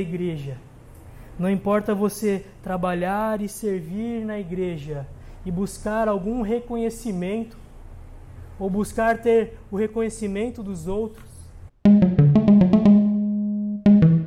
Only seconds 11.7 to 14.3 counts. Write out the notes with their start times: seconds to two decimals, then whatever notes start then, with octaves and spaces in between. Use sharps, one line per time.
11.85 G#3
12.02 F#3
12.18 D3
12.35 A3
12.48 G#3
12.61 F#3
12.73 A3
12.85 G#3
13.86 G#3
14.02 E3